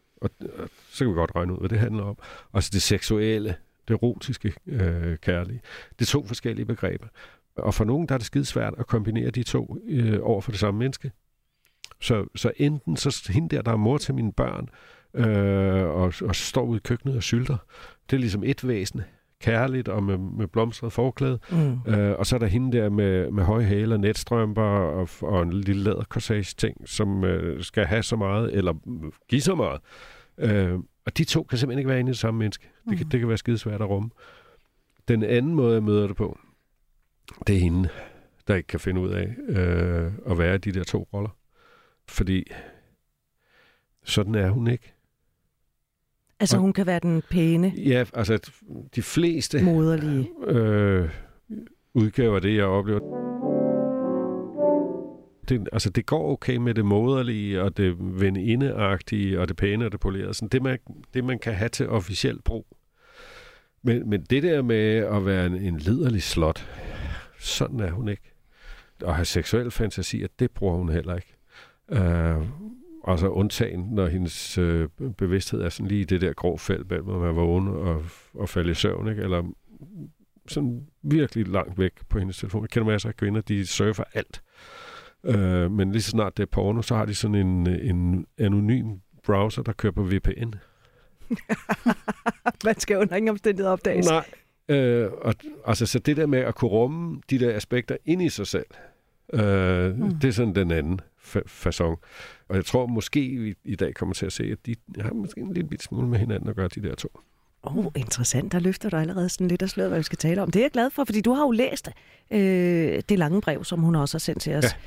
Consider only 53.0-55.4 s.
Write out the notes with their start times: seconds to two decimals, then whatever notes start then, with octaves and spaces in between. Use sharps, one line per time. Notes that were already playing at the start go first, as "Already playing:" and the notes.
Already playing: D2 D3 F#3 A3
53.11 B3
53.40 G2 D3 F#3 A3 C4
53.97 B1 A2 F#3
54.55 E2 C3 F#3 D4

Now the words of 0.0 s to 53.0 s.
og, og så kan vi godt regne ud, hvad det handler om. Og så det seksuelle, det erotiske øh, kærlige. Det er to forskellige begreber. Og for nogen, der er det skide svært at kombinere de to øh, over for det samme menneske. Så, så enten så hende der, der er mor til mine børn, øh, og, og står ude i køkkenet og sylter. Det er ligesom et væsen, kærligt og med, med blomstret forklæde. Mm. Øh, og så er der hende der med, med høje hæle, netstrømper og, og en lille læderkorsage ting, som øh, skal have så meget, eller give så meget. Øh, og de to kan simpelthen ikke være inde i det samme menneske. Det, mm. kan, det kan være skidesvært at rumme. Den anden måde, jeg møder det på, det er hende, der ikke kan finde ud af øh, at være de der to roller. Fordi sådan er hun ikke. Altså hun kan være den pæne? Ja, altså de fleste... Moderlige? Øh, udgaver det, jeg oplever.